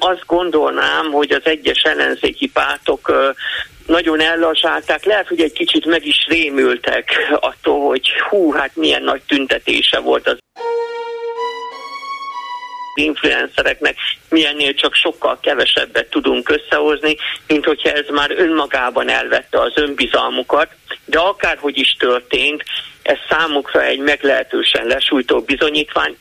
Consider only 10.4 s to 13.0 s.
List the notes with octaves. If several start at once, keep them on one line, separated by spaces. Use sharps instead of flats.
A#4
B5
C#6
B5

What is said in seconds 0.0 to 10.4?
azt gondolnám, hogy az egyes ellenzéki pártok nagyon ellazsálták, lehet, hogy egy kicsit meg is rémültek attól, hogy hú, hát milyen nagy tüntetése volt az